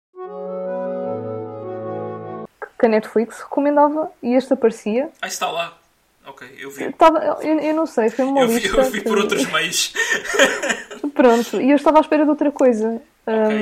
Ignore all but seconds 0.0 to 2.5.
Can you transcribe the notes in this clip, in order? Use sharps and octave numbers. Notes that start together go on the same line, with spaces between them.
F#4
F#3 G#4
A4
B3 B4
G#4
A2 A4
A4
A2 G#4
F#4
E3 F#4
G#4
F#4
A3 F#4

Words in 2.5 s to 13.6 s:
que a Netflix recomendava e este aparecia. Ah, está lá. Ok, eu vi. Estava, eu, eu não sei, foi uma Eu vi, lista. eu vi por que- outros meios. Pronto, e eu estava à espera de outra coisa. Ok.